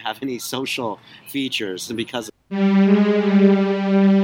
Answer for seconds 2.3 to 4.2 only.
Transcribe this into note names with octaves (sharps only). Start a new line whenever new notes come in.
G3
G#3
G3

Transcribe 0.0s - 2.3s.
have any social features because